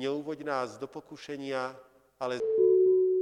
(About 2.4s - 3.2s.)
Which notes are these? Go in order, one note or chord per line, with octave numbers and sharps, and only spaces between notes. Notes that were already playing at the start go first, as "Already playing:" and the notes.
Already playing: A4
F#4
F#4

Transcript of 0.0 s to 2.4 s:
neuvoď nás do pokušenia, ale